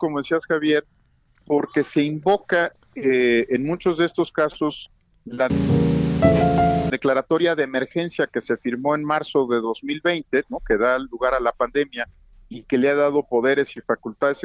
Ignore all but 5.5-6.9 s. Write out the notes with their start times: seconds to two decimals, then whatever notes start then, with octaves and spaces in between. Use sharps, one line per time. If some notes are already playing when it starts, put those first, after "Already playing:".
Already playing: E2 C#3 G3 A#3
5.68 E2 C#3 G3 A#3
6.22 E2 C#3 F3 A3 E5
6.41 F5
6.58 F5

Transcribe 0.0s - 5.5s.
como decías Javier, porque se invoca eh, en muchos de estos casos la